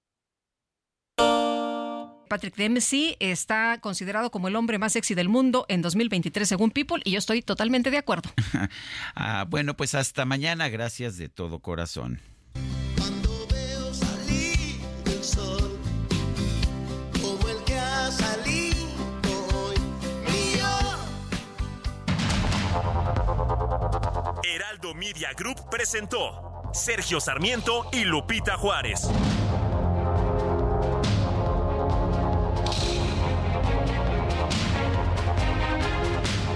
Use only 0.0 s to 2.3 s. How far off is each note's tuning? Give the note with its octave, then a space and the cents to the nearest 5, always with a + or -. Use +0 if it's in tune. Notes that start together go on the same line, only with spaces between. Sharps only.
A#3 +0 D4 +0 A#4 +0